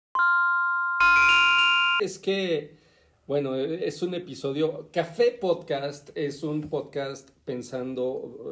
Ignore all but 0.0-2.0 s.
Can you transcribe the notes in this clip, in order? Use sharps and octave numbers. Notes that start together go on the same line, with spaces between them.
C6 F6
C6 F6 D#7
D7
D#7
F7
F7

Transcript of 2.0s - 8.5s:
es que. Bueno, es un episodio. Café Podcast es un podcast pensando.